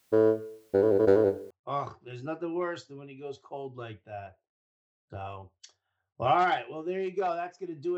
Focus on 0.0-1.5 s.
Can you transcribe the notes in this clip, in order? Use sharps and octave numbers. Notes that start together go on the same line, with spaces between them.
A2
G2
A2
G2
A2
G2
A2
G2